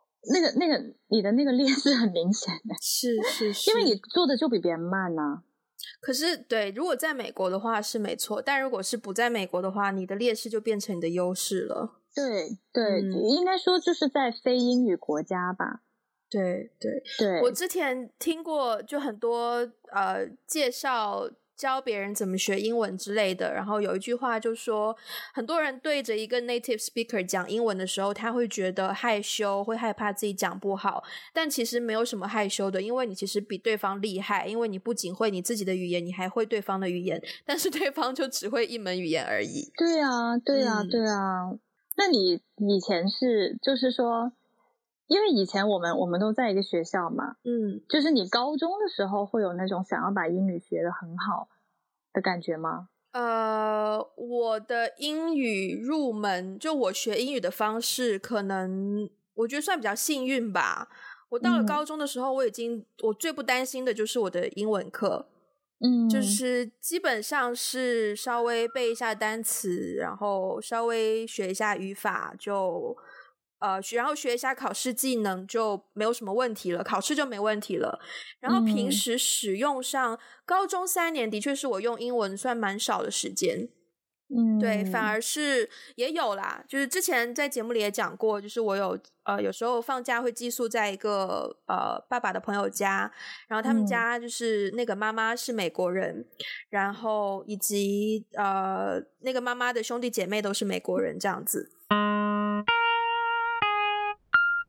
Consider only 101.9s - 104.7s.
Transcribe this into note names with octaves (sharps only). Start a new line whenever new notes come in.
G#3
A#4
G#4
F6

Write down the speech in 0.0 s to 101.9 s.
那个、那个，你的那个劣势很明显的，是是是，因为你做的就比别人慢呢、啊。可是，对，如果在美国的话是没错，但如果是不在美国的话，你的劣势就变成你的优势了。对对、嗯，应该说就是在非英语国家吧。对对对，我之前听过，就很多呃介绍。教别人怎么学英文之类的，然后有一句话就说，很多人对着一个 native speaker 讲英文的时候，他会觉得害羞，会害怕自己讲不好。但其实没有什么害羞的，因为你其实比对方厉害，因为你不仅会你自己的语言，你还会对方的语言，但是对方就只会一门语言而已。对啊，对啊，对啊。嗯、那你以前是，就是说，因为以前我们我们都在一个学校嘛，嗯，就是你高中的时候会有那种想要把英语学得很好的感觉吗？呃，我的英语入门，就我学英语的方式，可能我觉得算比较幸运吧。我到了高中的时候，我已经、嗯、我最不担心的就是我的英文课，嗯，就是基本上是稍微背一下单词，然后稍微学一下语法就。呃，学然后学一下考试技能就没有什么问题了，考试就没问题了。然后平时使用上，嗯、高中三年的确是我用英文算蛮少的时间。嗯，对，反而是也有啦，就是之前在节目里也讲过，就是我有呃有时候放假会寄宿在一个呃爸爸的朋友家，然后他们家就是那个妈妈是美国人，嗯、然后以及呃那个妈妈的兄弟姐妹都是美国人这样子。